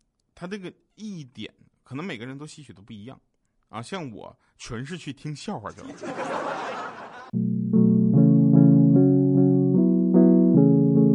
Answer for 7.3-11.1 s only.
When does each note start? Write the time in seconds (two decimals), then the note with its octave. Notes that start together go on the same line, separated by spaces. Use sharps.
7.33 B2 F#3 A3
7.73 B2 F#3 A3
8.13 C#3 E3 A3 C#4
8.53 C#3 E3 A3 C#4
8.94 C#3 F#3 C#4 F#4
9.34 C#3 F#3 C#4 F#4
9.74 F#3 B3 E4
10.14 F#3 B3 E4
10.54 C#3 E3 A3 C#4 G#4
10.94 C#3 E3 A3 C#4 G#4